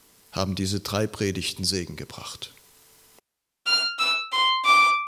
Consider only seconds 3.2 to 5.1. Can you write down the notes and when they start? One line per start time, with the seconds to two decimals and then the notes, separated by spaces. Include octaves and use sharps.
3.66 F6
3.99 E6
4.32 C6
4.65 D6